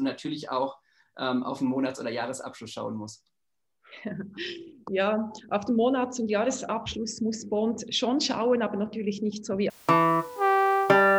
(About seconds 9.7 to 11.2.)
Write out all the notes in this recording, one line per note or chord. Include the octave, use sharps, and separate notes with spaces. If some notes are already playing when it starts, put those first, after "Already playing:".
E3
G4
G3